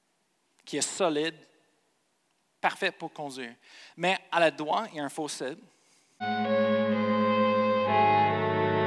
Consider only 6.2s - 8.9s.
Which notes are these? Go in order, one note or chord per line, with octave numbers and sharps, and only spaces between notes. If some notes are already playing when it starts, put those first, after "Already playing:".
Already playing: A2 G#3 F#5
C#5
C5
G#2 D#3 F#3 A3 G#4
A4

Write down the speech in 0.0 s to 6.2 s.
qui est solide, parfait pour conduire. Mais à la droite, il y a un